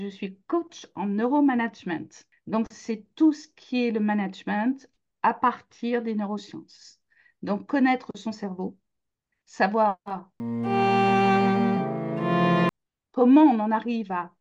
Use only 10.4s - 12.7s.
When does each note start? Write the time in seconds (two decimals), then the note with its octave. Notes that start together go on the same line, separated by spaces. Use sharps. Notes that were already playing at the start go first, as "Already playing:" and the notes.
Already playing: A#2 A#3
10.67 G3 G4
11.83 C#3 E3 A3
12.21 F3 F4